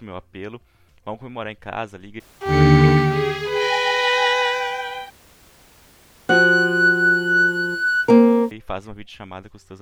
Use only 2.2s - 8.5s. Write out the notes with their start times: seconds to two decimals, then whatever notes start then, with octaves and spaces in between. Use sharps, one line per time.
2.44 D#2 D3 G4 C#7
3.09 G#4
3.50 B4 G5 G#5 A#6
4.35 G5
6.29 F3 F#4 F#6
8.08 A#3 C4 A#4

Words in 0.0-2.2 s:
meu apelo. Vamos comemorar em casa, liga